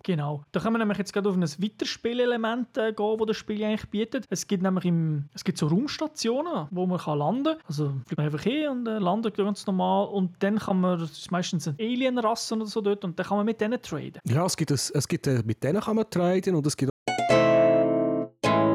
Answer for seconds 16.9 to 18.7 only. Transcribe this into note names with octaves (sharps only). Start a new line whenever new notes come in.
F#5
F5
C3 E3 A3 C4 D#4 E5
A2 E3 G#3 C#4